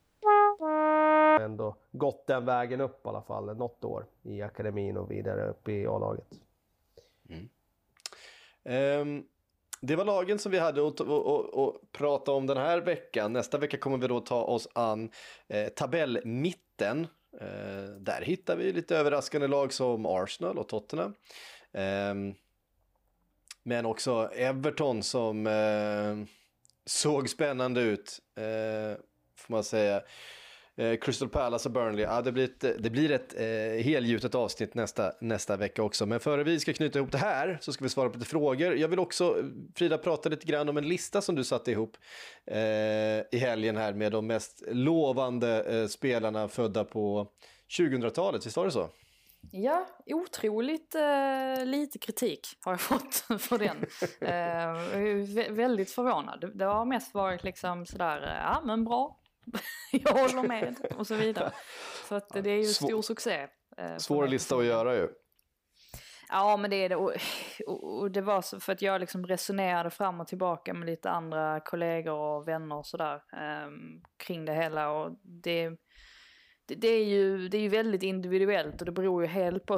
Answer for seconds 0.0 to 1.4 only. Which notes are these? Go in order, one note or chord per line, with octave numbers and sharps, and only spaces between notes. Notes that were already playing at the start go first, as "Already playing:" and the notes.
G#4
D#4